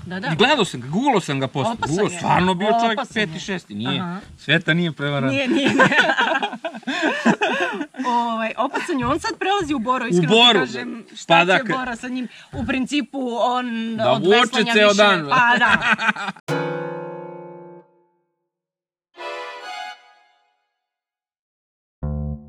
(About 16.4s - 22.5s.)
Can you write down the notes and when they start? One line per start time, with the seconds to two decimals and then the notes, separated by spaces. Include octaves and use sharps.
16.48 D#3 F3 C#4 B4
19.17 F4 G#4 B4 D5 E5
19.62 F5 F#5 G#5 D#6 F#6
22.03 D2